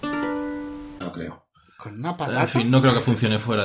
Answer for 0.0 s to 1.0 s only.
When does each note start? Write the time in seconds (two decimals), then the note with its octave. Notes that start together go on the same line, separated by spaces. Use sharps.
0.03 D4
0.13 A#4
0.23 B4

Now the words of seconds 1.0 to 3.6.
no creo. Con una patata. En fin, no creo que funcione fuera